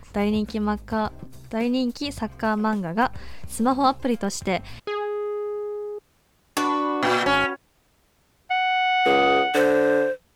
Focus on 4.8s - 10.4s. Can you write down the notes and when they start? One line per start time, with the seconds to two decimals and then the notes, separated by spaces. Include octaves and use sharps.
4.87 G#4
6.57 D4 F#4 B4
7.03 A#2
7.26 G#1 C#4
8.51 F#5
9.06 C#2 G#4
9.55 D3 C5